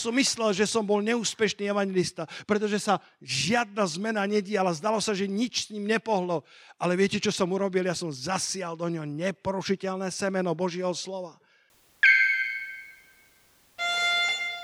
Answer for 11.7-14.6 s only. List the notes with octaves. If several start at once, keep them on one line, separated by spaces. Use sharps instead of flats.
G6 C7 C#7
F5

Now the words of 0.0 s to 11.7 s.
som myslel, že som bol neúspešný evangelista, pretože sa žiadna zmena nediala. Zdalo sa, že nič s ním nepohlo. Ale viete, čo som urobil? Ja som zasial do ňoho neporušiteľné semeno Božieho slova.